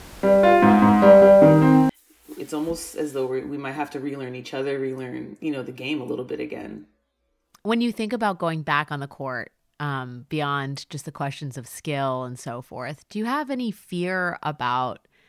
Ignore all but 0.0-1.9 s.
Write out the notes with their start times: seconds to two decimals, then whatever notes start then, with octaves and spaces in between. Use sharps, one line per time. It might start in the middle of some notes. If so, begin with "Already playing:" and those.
0.23 G3
0.43 F4
0.62 G#2
0.82 G#2
1.02 G3
1.22 G3
1.42 D#3
1.62 C4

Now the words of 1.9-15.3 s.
it's almost as though we might have to relearn each other, relearn you know the game a little bit again. When you think about going back on the court, um, beyond just the questions of skill and so forth, do you have any fear about